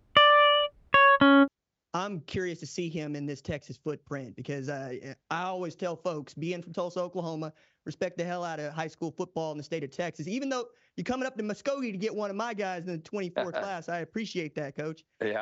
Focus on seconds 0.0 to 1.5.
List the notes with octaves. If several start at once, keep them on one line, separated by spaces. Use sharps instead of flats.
D5
C#5
C#4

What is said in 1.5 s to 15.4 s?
I'm curious to see him in this Texas footprint because uh, I always tell folks, being from Tulsa, Oklahoma, respect the hell out of high school football in the state of Texas. Even though you're coming up to Muskogee to get one of my guys in the 24 class, I appreciate that, Coach. Yeah.